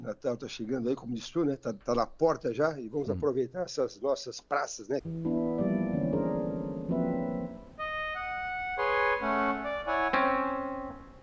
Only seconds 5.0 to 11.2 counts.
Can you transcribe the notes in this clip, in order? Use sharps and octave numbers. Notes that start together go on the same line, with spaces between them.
E3
B3 D4 E4
F3 G3 A#3 D5
D3 E3 C#4
D4 G#4 A#4 C5
F3 F#3 A#3 C4 B4 E5
D#5
F#5
G#4 B4 C#5 C6
A3 C#4 F#5
D5
E4 C#5 F#5 G#5
C4 C#4